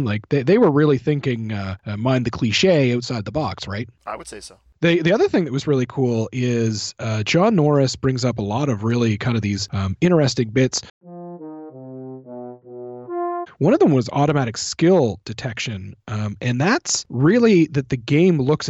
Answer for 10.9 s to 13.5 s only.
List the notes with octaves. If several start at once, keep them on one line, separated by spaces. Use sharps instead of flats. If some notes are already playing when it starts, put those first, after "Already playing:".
F3
D#3
C3
B2
B2
F4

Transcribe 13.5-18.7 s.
One of them was automatic skill detection, um, and that's really that the game looks